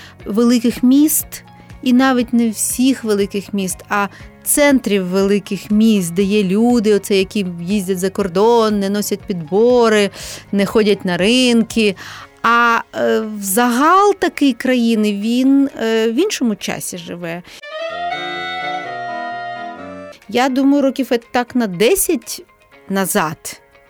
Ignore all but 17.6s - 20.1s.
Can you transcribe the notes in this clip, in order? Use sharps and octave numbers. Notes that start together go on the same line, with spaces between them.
D5
D#5
E5
F2 D#5 F5
D3 F3 E5 F#5
F2
D3 F3
F#5
B2 D#5 F5
G#3 B3 E4
B2
G#3 B3 E4
F#2 D5 E5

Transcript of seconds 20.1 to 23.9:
Я думаю, років так на 10 назад.